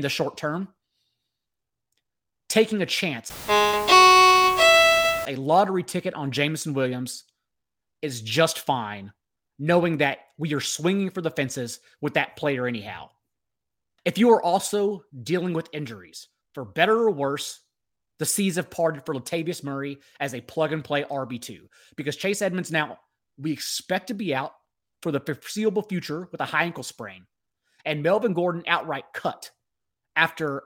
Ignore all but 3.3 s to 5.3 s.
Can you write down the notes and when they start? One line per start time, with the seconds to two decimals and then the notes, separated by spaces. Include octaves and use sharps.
3.48 G#3
3.88 F#4
4.58 E5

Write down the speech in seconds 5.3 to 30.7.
a lottery ticket on Jameson Williams is just fine, knowing that we are swinging for the fences with that player anyhow. If you are also dealing with injuries, for better or worse, the seas have parted for Latavius Murray as a plug and play RB2 because Chase Edmonds now we expect to be out for the foreseeable future with a high ankle sprain. And Melvin Gordon outright cut after